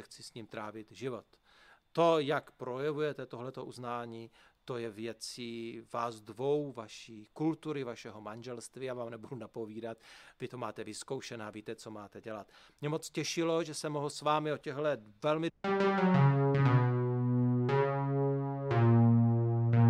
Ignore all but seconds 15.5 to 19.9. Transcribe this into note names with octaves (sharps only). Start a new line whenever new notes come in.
G3
G3
F#3
C#3
C#3
B2
C#3
A#2
A#2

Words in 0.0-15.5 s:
chci s ním trávit život. To, jak projevujete tohleto uznání, to je věcí vás dvou, vaší kultury, vašeho manželství. Já vám nebudu napovídat, vy to máte vyzkoušená, víte, co máte dělat. Mě moc těšilo, že jsem mohl s vámi o těchto velmi